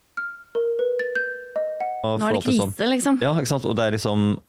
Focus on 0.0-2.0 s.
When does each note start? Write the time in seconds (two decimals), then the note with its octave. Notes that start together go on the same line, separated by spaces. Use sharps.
0.17 F6
0.55 A#4
0.79 B4
0.99 A6
1.15 G6
1.56 D#5
1.80 F#5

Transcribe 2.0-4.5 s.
Nå er det krise, sånn- krise, liksom. Ja, ikke sant? Og det er liksom